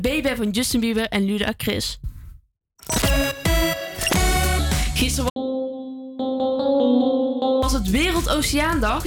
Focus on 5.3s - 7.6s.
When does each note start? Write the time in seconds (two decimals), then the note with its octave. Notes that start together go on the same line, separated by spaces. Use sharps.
5.36 C4
6.19 C4
6.40 C4
6.59 C#4
6.80 B3
7.00 C4
7.42 C4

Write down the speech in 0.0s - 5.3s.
Baby van Justin Bieber en Luda Chris. Gisteren